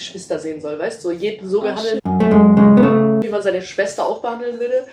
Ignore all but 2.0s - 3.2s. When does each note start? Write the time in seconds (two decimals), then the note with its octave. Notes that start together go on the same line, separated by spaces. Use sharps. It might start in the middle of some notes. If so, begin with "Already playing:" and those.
2.05 F#2
2.20 A3
2.31 F#2 G#3
2.57 C#3 G#3
2.77 B3
2.83 C#3 A3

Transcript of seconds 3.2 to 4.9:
wie man seine Schwester auch behandeln würde.